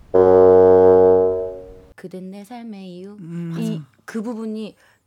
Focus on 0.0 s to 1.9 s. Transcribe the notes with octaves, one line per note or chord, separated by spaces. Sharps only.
F#2